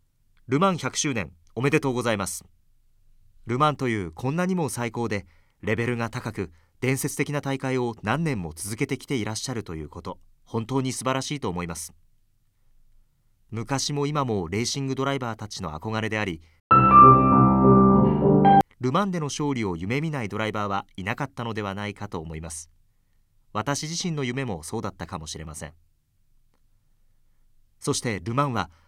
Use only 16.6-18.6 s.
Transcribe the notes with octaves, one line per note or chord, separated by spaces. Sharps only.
C2 E6
D6
C3 G3
C2
C3 G3
D2
D3 G3
G5